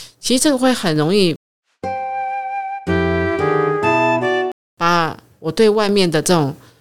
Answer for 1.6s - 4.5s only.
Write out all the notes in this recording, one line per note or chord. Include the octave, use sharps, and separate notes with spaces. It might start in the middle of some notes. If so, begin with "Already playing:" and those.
C5 G5
F2 E4 G4
D3 D#3 G#4
B2 E4 A5
F#4 D5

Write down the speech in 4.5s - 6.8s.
把我对外面的这种